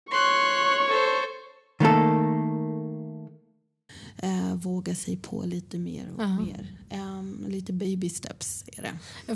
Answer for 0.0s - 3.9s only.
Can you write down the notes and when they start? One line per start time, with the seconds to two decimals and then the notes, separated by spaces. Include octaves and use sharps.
0.11 C#5 C6 C#6 F#6
0.88 A4 C5
1.80 D#3 A3 A#3 A4